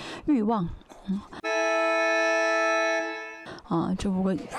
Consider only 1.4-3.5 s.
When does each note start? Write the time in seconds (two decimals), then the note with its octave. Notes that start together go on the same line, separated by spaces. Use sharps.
1.44 E4 A4 G#5 E6